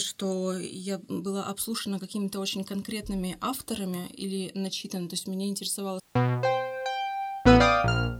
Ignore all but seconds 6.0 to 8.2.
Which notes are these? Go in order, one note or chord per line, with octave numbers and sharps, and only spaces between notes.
B2
C5 G5
G5
A1 B3 B4 E6 D#7
D5 F5 G5 D6 D#6
A#1 F6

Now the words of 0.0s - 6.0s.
что я была обслушана какими-то очень конкретными авторами или начитана. То есть меня интересовала